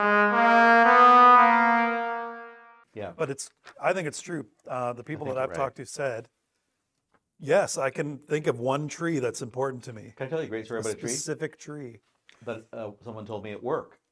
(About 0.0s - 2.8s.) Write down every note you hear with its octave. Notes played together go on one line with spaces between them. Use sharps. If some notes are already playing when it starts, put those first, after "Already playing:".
Already playing: G#3
A#3
B3
A#3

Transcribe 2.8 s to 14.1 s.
Yeah. But it's, I think it's true. Uh, the people that I've right. talked to said, yes, I can think of one tree that's important to me. Can I tell you a great story A about a tree? specific tree. that uh, someone told me at work.